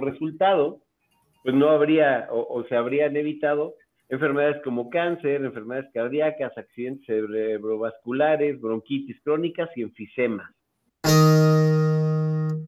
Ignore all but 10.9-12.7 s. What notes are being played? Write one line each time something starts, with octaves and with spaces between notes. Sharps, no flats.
D#3 D#4 A#4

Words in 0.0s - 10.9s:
resultado, pues no habría o, se habrían evitado enfermedades como cáncer, enfermedades cardíacas, accidentes cerebrovasculares, bronquitis crónicas y enfisemas.